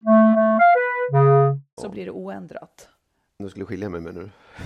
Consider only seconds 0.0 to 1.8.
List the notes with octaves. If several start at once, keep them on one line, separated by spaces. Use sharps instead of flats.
A3
A3
F5
B4
C#3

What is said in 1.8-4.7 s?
så blir det oändrat. Du skulle skilja mig med nu?